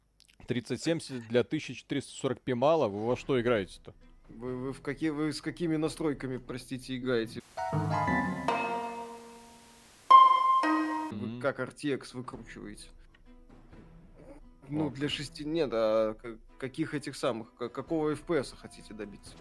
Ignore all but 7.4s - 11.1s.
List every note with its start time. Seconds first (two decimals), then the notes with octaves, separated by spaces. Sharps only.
7.57 E5 F#5 A#5
7.73 G#2 D3 D#3
7.90 D#5 F5 G#5 A5 B5 C6
8.07 F#3 B3 C4 B5 A6 B6
8.48 A#3
10.10 C6
10.63 D#4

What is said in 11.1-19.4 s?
Mm-hmm. Вы как RTX выкручиваете? Ну, для шести... Нет, а каких этих самых... Какого FPS хотите добиться?